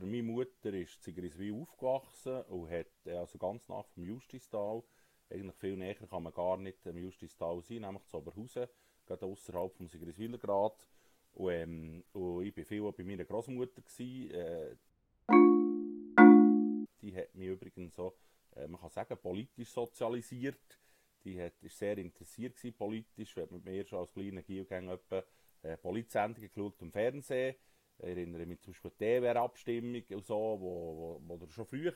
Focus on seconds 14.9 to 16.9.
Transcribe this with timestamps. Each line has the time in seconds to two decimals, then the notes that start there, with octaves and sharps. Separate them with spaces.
15.29 A3 D4 F4
16.18 A3 D4 F4